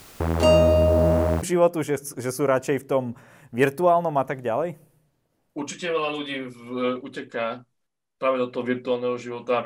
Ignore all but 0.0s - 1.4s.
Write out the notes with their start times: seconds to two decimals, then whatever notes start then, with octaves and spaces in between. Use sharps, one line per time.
0.20 E2
0.40 G#2 D#5 A#5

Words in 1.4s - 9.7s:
životu, že, že sú radšej v tom virtuálnom a tak ďalej? Určite veľa ľudí v, uteká práve do toho virtuálneho života,